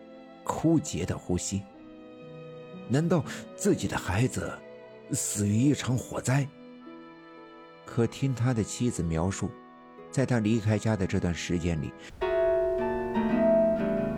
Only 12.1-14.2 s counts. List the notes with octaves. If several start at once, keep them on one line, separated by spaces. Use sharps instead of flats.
F4 F#4 G#4 E5 A#5
A#2 A5
D#2 A3 A#5
F3 B3 D#4 E5
G2 E3 A3 F4
C#3